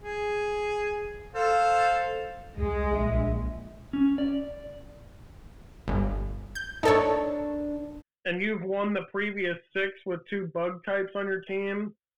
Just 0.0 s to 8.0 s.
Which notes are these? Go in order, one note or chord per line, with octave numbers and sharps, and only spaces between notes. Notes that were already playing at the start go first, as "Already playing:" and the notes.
G#4
A4 C5 F5
C2 G#3 G#4
A#1 E5
C#4
D5
G1
G6
D4 D#4 A4 A#4 C#5 A5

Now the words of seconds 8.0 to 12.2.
and you've won the previous six with two bug types on your team,